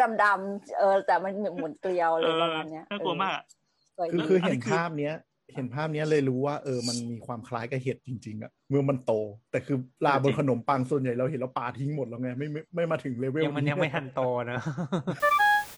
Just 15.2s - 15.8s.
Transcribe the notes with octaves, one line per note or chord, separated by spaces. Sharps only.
D5
D6
G#5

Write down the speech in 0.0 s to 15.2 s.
ดำๆเออ แต่มันหมุนเกลียวเลเออประมาณเนี้ยน่ากลัวมากอะสวยคือดีคืออันนี้เห็นคือภาพเนี้ยเห็นภาพเนี้ยเลยรู้ว่าเออมันมีความคล้ายกับเห็ดจริง ๆอะเมื่อมันโตแต่คือลาบนขนมปังส่วนใหญ่เราเห็นแล้วปาทิ้งหมดแล้วไงไม่ไม่ไม่มาถึงเลเวลยังมันยังไม่ทันโตนะ